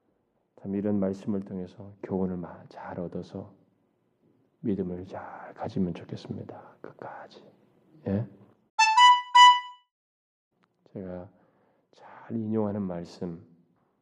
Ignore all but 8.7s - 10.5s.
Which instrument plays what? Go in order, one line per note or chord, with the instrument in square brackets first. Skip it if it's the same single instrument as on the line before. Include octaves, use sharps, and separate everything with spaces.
[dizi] A5
B5
B5